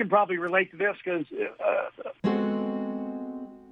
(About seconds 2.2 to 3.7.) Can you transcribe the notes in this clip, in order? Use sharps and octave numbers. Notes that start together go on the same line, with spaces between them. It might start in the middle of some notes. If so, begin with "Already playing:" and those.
G#3 B3 C4 F#4 A4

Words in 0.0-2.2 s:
can probably relate to this because uh,